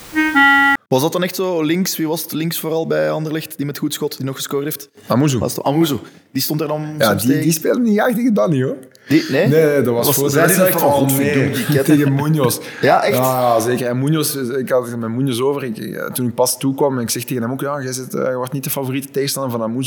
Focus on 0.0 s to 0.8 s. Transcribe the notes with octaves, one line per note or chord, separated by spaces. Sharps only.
D#4
C#4